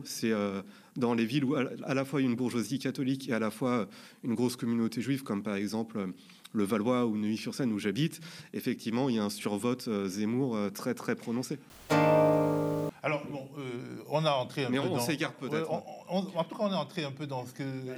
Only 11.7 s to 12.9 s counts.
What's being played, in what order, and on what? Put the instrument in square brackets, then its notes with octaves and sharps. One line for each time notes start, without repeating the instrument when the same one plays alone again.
[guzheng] G#2 D#3 A#3 D4 C5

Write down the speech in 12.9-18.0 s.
Alors, bon, euh, on a entré un Mais peu on dans... s'égare peut-être. Ouais, on- en tout cas, on est entré un peu dans, ce que,